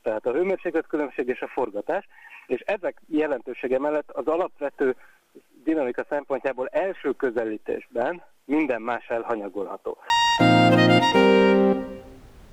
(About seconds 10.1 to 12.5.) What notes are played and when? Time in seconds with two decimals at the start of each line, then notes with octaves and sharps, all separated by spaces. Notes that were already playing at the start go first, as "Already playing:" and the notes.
Already playing: A#5
10.39 A#2 F3 C4 D#4 F5
10.71 C5
10.77 D#5
10.89 F5
11.01 A#5
11.13 G3 C4 A#4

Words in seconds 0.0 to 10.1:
Tehát a hőmérséklet különbség és a forgatás, és ezek jelentősége mellett az alapvető dinamika szempontjából első közelítésben minden más elhanyagolható.